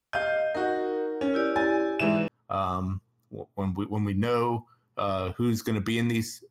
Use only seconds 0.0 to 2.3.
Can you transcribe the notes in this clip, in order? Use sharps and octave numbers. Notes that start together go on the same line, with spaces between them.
D#5 F5 G6
D#4 F#4 A#4
C#4
E4 G4 D5
G#5 A6
G#2 E3 E5 E7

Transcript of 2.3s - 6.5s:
um, when we when we know uh, who's going to be in these.